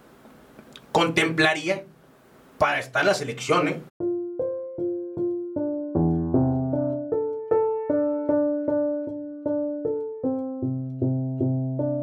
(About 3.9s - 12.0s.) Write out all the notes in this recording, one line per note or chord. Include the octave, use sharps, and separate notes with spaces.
F4
C5
F4
F4
D4
E2
C3
D4
A4
A4
D4
D4
D4
D4
D4
A4
C4
C3
C3
C3
D4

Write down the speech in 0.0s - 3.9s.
contemplaría para estar en la selección, ¿eh?